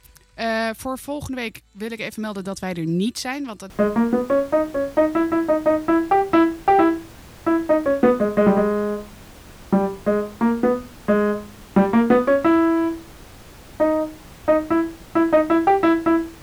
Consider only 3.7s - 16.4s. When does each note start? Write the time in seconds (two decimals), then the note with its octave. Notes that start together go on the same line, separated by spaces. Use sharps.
3.79 G#3
3.96 A#3
4.13 B3
4.30 C#4
4.52 D#4
4.74 C#4
4.97 D#4
5.15 E4
5.32 E4
5.48 D#4
5.66 D#4
5.88 E4
6.11 G4
6.33 E4
6.68 G4
6.79 E4
7.46 E4
7.69 D#4
7.86 C#4
8.03 B3
8.20 G#3
8.37 G#3
8.46 G3
8.57 G#3
9.72 G3
10.06 G#3
10.41 A#3
10.63 B3
11.08 G#3
11.76 G3
11.93 A#3
12.10 B3
12.27 C#4
12.44 E4
13.80 D#4
14.48 D#4
14.70 E4
15.15 E4
15.33 D#4
15.50 E4
15.67 G4
15.83 E4
16.06 E4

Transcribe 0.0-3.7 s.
Eh, voor volgende week wil ik even melden dat wij er niet zijn, want dan